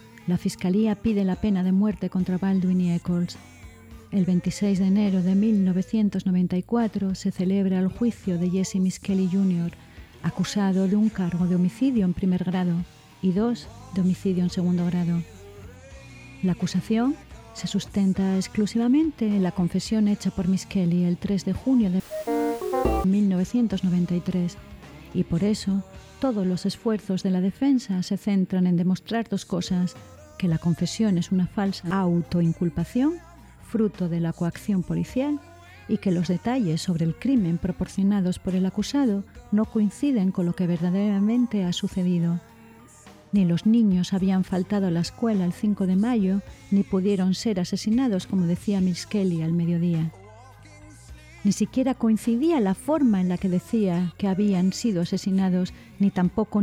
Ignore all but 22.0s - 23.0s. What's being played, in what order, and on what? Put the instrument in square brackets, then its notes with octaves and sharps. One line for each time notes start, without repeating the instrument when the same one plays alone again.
[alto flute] D#5
[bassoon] A#3 [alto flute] D4
[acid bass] F#4 [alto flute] G#4
[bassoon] C4 [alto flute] B4
[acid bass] B1 [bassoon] A2 [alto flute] E4 [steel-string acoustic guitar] G4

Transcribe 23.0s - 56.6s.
1993 y por eso todos los esfuerzos de la defensa se centran en demostrar dos cosas, que la confesión es una falsa autoinculpación, fruto de la coacción policial, y que los detalles sobre el crimen proporcionados por el acusado no coinciden con lo que verdaderamente ha sucedido. Ni los niños habían faltado a la escuela el 5 de mayo, ni pudieron ser asesinados como decía Miss Kelly al mediodía. Ni siquiera coincidía la forma en la que decía que habían sido asesinados, ni tampoco